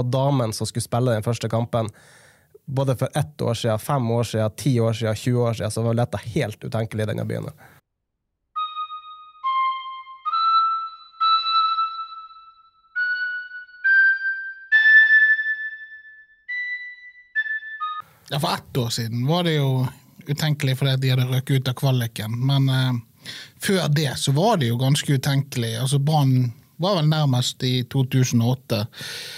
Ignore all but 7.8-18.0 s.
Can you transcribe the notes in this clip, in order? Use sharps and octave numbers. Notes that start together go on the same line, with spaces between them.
D#6
C6
D#6
E6
E6
F#6
G6
A6
B6
A6
D#6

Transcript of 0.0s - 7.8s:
var damen som skulle spille den første kampen. Både for ett år siden, fem år siden, ti år siden, 20 år siden, så var dette helt utenkelig i denne byen.